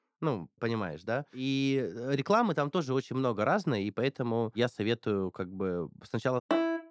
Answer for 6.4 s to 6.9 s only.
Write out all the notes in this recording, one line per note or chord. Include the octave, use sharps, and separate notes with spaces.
E4